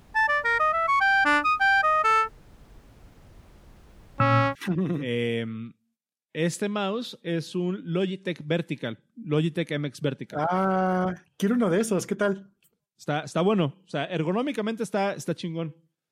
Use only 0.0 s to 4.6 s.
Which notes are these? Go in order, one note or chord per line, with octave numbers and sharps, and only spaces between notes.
A5
D5
A#4
D#5
E5
C#6
G5
D4
D#6
G5
D#5
A4
A#2 C#4 E6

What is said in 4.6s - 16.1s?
Em, este mouse es un Logitech Vertical, Logitech MX Vertical. Ah, quiero uno de esos, ¿qué tal? Está, está bueno, o sea, ergonómicamente está, está chingón.